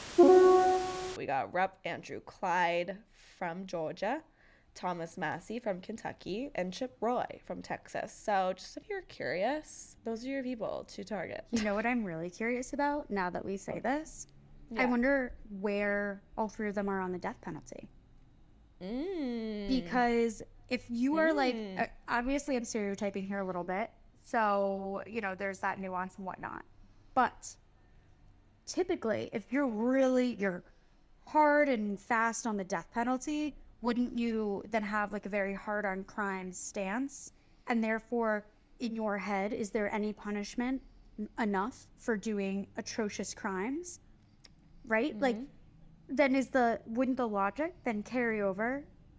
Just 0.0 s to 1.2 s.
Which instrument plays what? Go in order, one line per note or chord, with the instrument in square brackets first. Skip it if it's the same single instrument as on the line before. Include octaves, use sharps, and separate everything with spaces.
[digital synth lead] F4
C#4
F#4